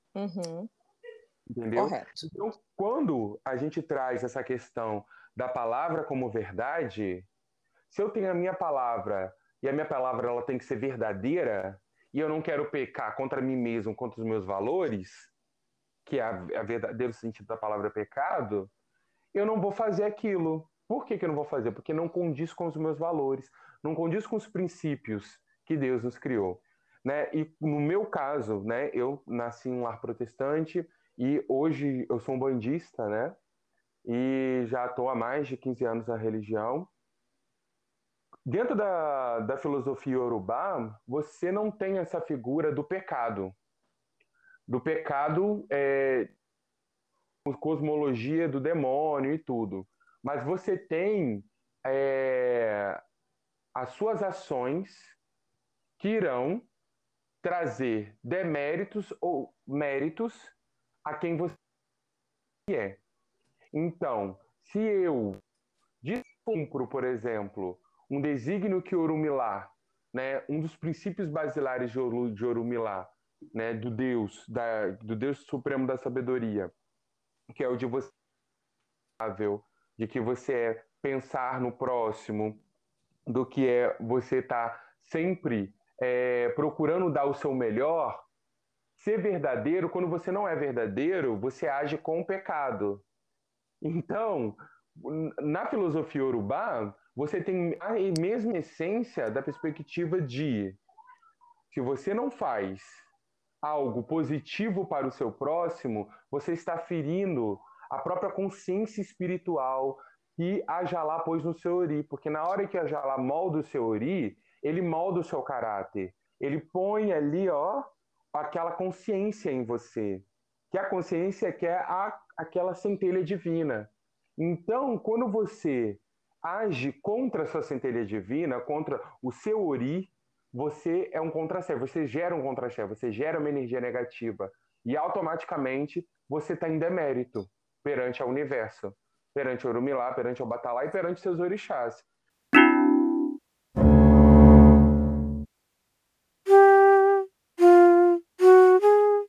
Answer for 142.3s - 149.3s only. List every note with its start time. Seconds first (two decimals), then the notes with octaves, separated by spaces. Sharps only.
142.53 C4 D4 E4 F#4
143.77 D2 C#3
146.48 G4
147.60 F4
148.41 F#4
148.81 G#4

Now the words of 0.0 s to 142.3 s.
Uhum. Entendeu? Correto. Então, quando a gente traz essa questão da palavra como verdade, se eu tenho a minha palavra e a minha palavra ela tem que ser verdadeira e eu não quero pecar contra mim mesmo, contra os meus valores, que é a, a verdadeiro sentido da palavra pecado, eu não vou fazer aquilo. Por que, que eu não vou fazer? Porque não condiz com os meus valores, não condiz com os princípios que Deus nos criou. Né? E no meu caso, né, eu nasci em um lar protestante e hoje eu sou um bandista, né? E já estou há mais de 15 anos na religião. Dentro da, da filosofia urubá, você não tem essa figura do pecado. Do pecado é, cosmologia do demônio e tudo mas você tem é, as suas ações que irão trazer deméritos ou méritos a quem você é. Então, se eu descumpro, por exemplo, um desígnio que Orumilá, né, um dos princípios basilares de, Orumilá, né, do Deus, da, do Deus supremo da sabedoria, que é o de você de que você é pensar no próximo, do que é você estar tá sempre é, procurando dar o seu melhor, ser verdadeiro, quando você não é verdadeiro, você age com o pecado. Então, na filosofia urubá, você tem a mesma essência da perspectiva de se você não faz algo positivo para o seu próximo, você está ferindo a própria consciência espiritual que a Jalá pôs no seu ori, porque na hora que a Jalá molda o seu ori, ele molda o seu caráter. Ele põe ali, ó, aquela consciência em você, que a consciência que é a, aquela centelha divina. Então, quando você age contra a sua centelha divina, contra o seu ori, você é um contra-chefe, você gera um contra-chefe, você gera uma energia negativa e automaticamente você está em demérito perante ao universo, perante o Orumilá, perante o Batalá e perante seus orixás.